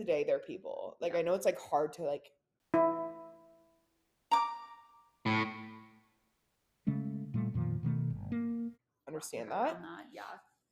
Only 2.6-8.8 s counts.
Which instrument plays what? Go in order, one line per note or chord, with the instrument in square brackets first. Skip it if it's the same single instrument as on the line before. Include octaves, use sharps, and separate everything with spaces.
[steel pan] E4
[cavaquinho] A#5 D6
[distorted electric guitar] A2
[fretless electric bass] C#3 G#3 A3 C#4
A#2 G3 A3
F2 A#2 D#3 F3
B2 D#3 G3 A3
G1
A#3